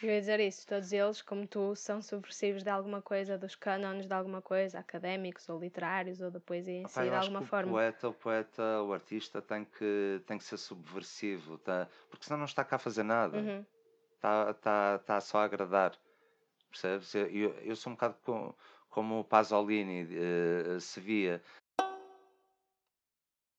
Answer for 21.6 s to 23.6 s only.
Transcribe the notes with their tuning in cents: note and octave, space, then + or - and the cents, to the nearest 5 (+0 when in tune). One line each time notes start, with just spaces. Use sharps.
G4 -45